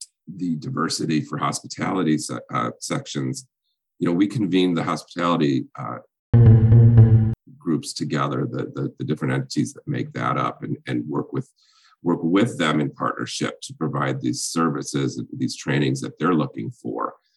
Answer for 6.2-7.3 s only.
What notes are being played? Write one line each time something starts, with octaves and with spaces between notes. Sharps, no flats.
A#2
A2
A#2
A2